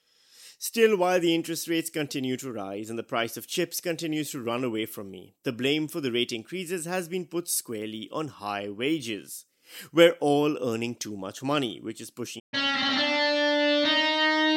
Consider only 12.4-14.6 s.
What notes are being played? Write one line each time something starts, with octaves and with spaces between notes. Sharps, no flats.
C#4
C4
C#4
C4
D4
D#4